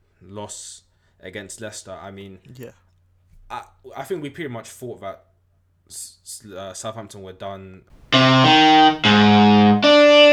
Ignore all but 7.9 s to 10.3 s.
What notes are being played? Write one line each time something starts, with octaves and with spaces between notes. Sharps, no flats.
C3
D#3
G#2
D4